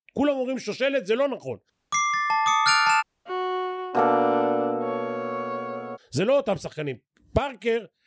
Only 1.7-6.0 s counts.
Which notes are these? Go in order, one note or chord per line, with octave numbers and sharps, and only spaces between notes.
D6 C7
A6
A5
D6 D#6 C#7
F6 F#6 A6 D7 F7
A5 E7
F#4
B2 A#3 D4 A4
C#5